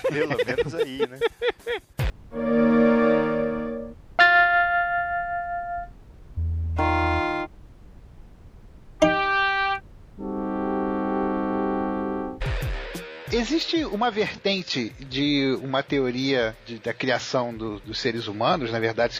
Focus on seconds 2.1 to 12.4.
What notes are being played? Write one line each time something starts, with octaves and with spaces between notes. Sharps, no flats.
D#3 A#3 C#5 D5
F5 F6 A6
E2
D#3 F4
D#4 G4
G3 C4 D#4 F#4 G4 A4